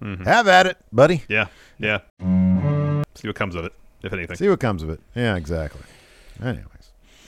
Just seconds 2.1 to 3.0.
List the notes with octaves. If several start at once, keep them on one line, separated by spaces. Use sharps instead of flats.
F#2
D3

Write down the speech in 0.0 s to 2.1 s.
have at it, buddy. Yeah. Yeah.